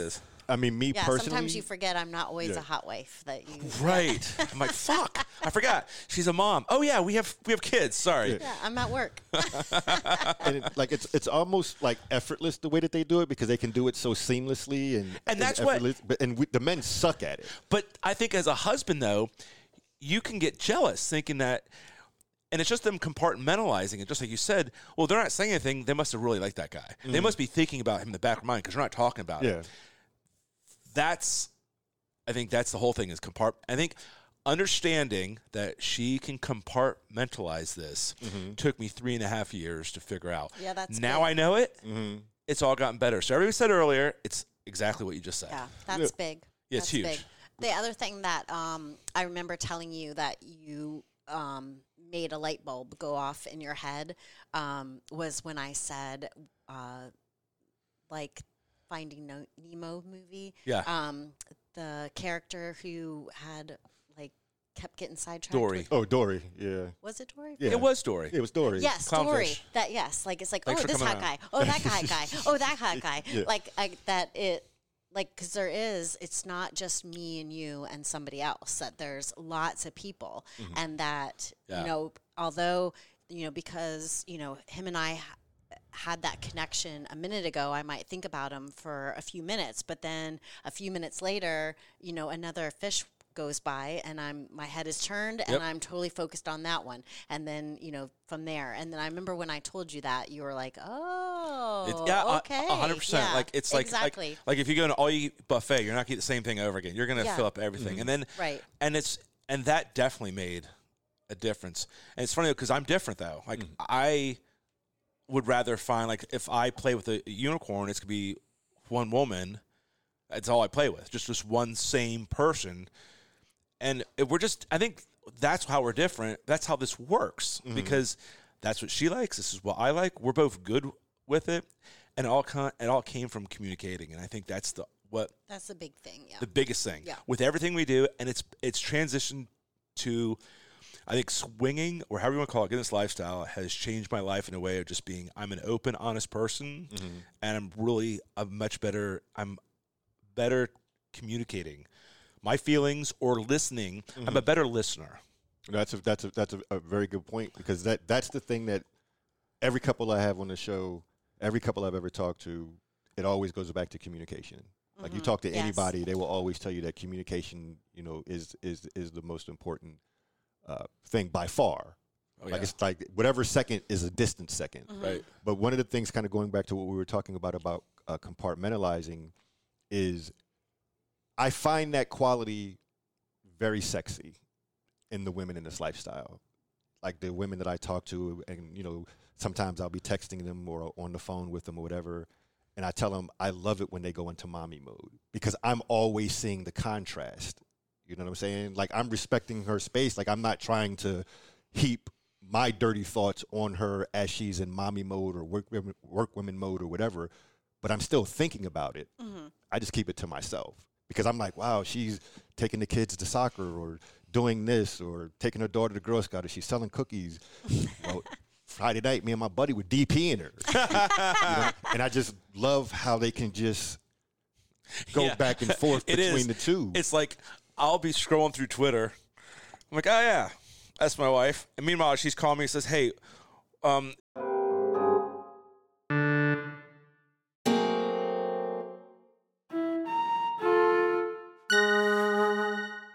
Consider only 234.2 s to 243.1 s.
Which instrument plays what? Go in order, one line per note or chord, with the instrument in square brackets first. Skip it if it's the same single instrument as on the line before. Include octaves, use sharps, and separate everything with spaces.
[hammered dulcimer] C3 A#3 B4
G#2
G2 C#3 F4 G#4
[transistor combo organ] D3
[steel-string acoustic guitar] F#3 A3 A#3 C4 G#4
[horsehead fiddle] E4
A#5
F4 A4
[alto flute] G#3 [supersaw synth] F#6 A#6